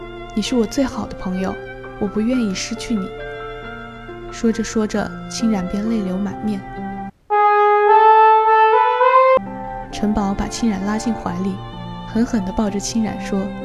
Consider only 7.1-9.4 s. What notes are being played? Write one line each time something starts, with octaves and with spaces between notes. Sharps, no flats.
G#4
A4
A4
B4
C5